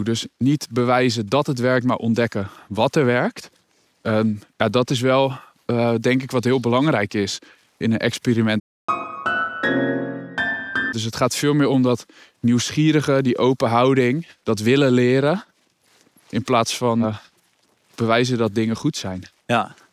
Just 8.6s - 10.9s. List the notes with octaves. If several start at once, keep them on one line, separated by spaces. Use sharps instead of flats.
C#6 D#6
E6 F#6
C3 F3 A#3 C#4 G#6 A#6
G6 A6
G6 A6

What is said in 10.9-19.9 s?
Dus het gaat veel meer om dat nieuwsgierige, die open houding, dat willen leren. In plaats van uh, bewijzen dat dingen goed zijn. Ja,